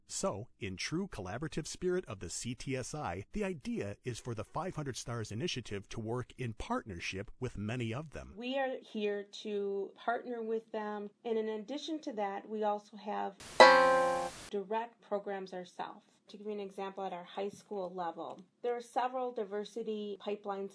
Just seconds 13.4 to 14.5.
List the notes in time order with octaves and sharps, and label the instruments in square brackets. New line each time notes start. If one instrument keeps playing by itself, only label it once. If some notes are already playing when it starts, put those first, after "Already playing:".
[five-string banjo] F3 C4 C#4 C5 B5